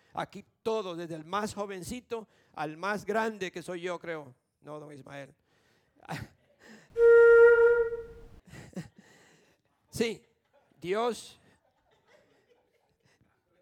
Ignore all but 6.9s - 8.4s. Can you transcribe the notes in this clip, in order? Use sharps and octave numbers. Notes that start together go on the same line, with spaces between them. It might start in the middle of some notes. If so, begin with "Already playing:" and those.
A#4